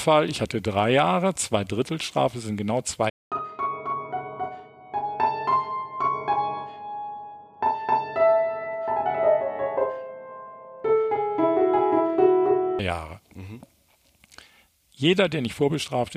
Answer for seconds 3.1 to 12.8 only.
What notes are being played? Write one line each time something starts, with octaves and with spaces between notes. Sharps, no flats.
D#6
C#6
C#6
F#5
F#5
G#5
A5
C6
C#6
G#5
A5
A5
E5
A5
G#5
F#5
E5
D#5
C#5
C#5
C5
A4
G#4
E4
F#4
G#4
E4
F#4
F#4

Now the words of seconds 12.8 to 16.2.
Jahre. Mhm. Jeder, der nicht vorbestraft